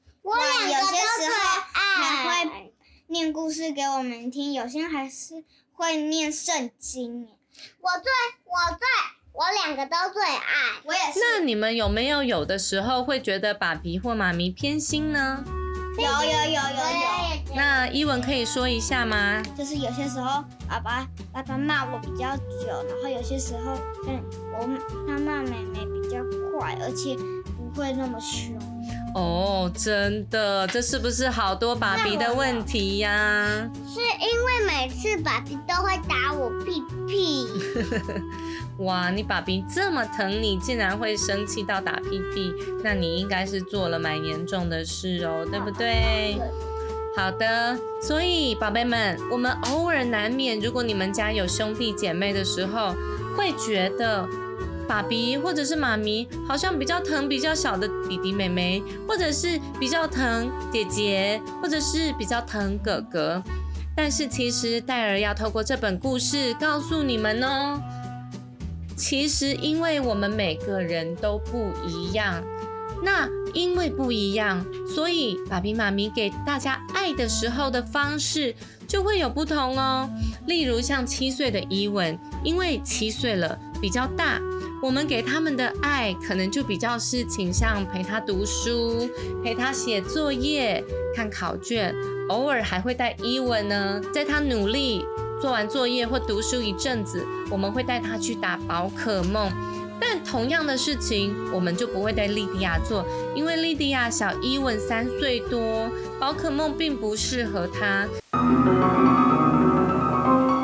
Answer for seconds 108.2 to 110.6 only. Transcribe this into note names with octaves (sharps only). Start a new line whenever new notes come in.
E2 D#6
C3
F#3
F#3 C#6
D6
C3
C#6
C3 D#6
D#3 E6
E2
E6
F#3
F#3 E6
E6
C3
D#6
F#3 C#6
C4 C6
C#6